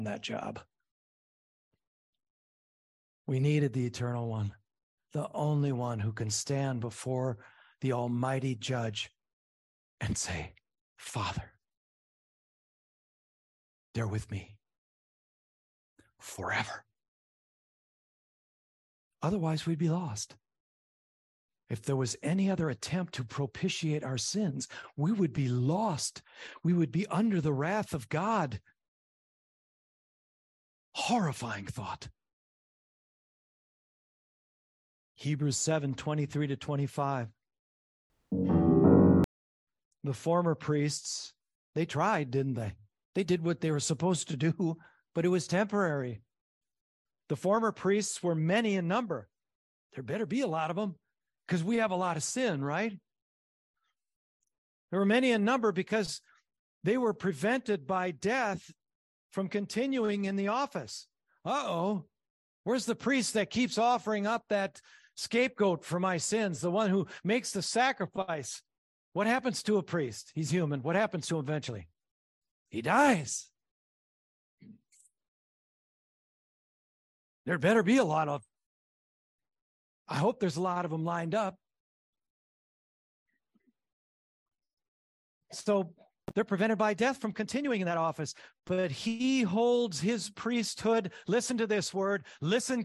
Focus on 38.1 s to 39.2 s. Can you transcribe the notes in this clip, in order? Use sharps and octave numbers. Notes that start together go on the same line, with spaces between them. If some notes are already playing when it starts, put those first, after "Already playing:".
F#1
E2
C3
F#1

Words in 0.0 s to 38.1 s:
that job? We needed the eternal one, the only one who can stand before the almighty judge and say, Father, they're with me forever. Otherwise, we'd be lost. If there was any other attempt to propitiate our sins, we would be lost. We would be under the wrath of God. Horrifying thought. Hebrews 7 23 to 25.